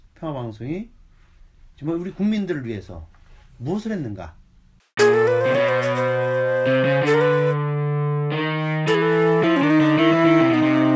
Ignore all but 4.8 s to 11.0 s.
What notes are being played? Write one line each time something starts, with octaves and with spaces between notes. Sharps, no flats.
A#2 G#4
A4
B4
C3 C5
B2 C#5
C5
C#5
C5
C3
C#3
D3 A4
A#4
B4
D#3
E3 A4
G#4
A4
F3 E4
C#4
D#3 D4
D#4
D3
D#3 E4
E3
D#3
C3
B2 D#4
C3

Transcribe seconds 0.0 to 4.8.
평화방송이 정말 우리 국민들을 위해서 무엇을 했는가?